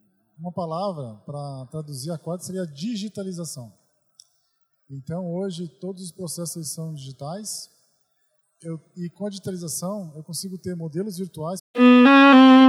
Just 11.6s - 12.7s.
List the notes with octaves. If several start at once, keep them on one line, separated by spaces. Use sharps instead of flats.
B3
C#4
C4